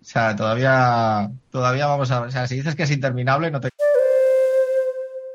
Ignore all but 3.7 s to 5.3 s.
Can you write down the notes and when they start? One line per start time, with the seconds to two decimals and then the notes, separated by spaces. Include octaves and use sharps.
3.80 D5
3.95 B4
3.99 C5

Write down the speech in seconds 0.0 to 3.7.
O sea, todavía, todavía vamos a, o sea, si dices que es interminable, no te